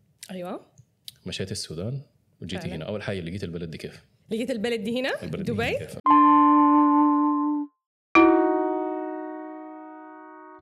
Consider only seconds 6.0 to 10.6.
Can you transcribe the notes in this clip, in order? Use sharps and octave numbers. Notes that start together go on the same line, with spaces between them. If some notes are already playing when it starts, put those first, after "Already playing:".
D4 A5 C6
D#4 E4 F#4